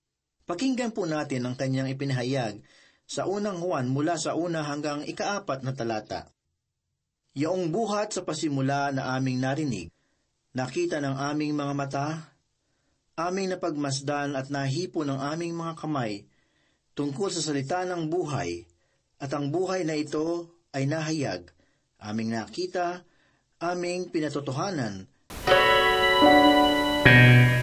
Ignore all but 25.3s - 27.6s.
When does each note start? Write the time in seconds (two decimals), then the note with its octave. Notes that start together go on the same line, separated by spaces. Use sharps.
25.47 F#4 A4 C#5 B5
26.22 D4 F#5
27.05 B2 G6 G#6 A#6